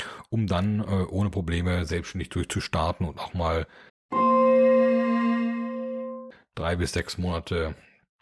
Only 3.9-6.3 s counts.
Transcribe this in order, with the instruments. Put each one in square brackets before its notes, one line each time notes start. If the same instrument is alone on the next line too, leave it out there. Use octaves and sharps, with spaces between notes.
[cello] A#3 [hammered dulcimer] C5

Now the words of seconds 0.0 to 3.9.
um dann äh, ohne Probleme selbstständig durchzustarten und auch mal